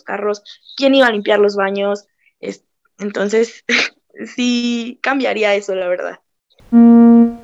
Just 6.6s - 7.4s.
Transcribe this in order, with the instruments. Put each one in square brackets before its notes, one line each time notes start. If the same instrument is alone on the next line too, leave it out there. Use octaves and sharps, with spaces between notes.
[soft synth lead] A#3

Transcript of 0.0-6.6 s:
carros, quién iba a limpiar los baños, entonces sí cambiaría eso, la verdad.